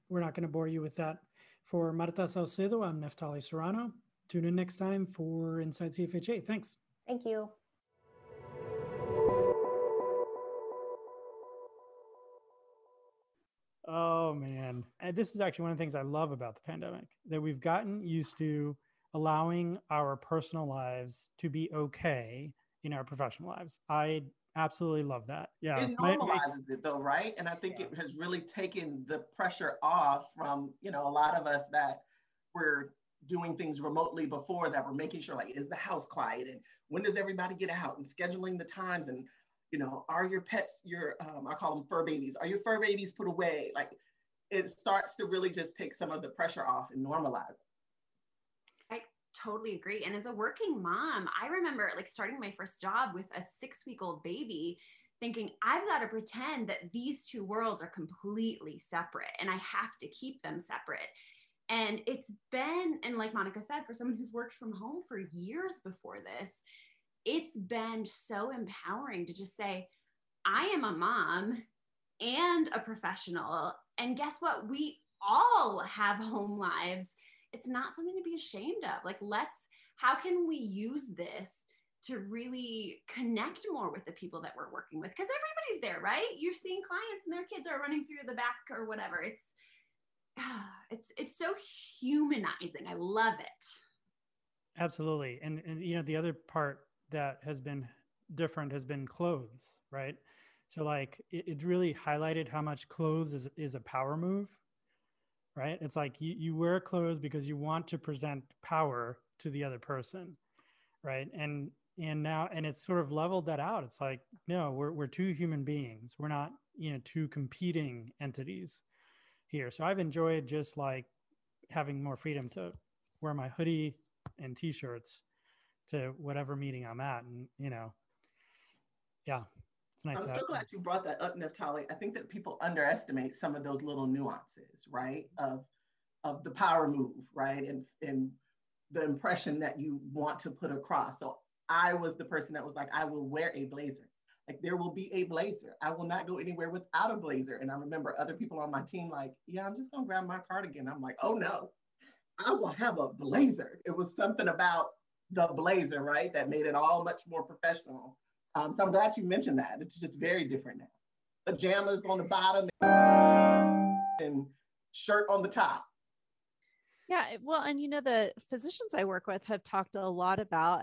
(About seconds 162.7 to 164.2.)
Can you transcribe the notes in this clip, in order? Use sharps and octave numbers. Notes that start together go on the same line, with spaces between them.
A#2 G3 C#4 D#4 G5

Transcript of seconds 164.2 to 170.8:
and shirt on the top. Yeah, well, and you know, the physicians I work with have talked a lot about,